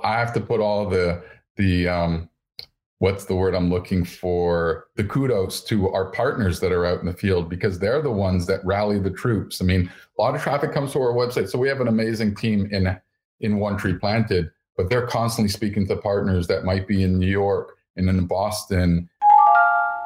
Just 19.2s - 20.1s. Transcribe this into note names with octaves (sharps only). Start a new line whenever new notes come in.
G#5
A5
D6
F5
F6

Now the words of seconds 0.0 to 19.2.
I have to put all the the um, what's the word I'm looking for? The kudos to our partners that are out in the field because they're the ones that rally the troops. I mean, a lot of traffic comes to our website. So we have an amazing team in in One Tree Planted, but they're constantly speaking to partners that might be in New York and in Boston